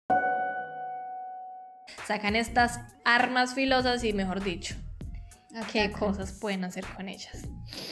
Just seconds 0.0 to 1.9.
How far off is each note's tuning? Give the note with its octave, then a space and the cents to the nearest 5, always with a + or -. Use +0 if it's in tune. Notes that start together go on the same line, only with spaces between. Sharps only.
F#5 +10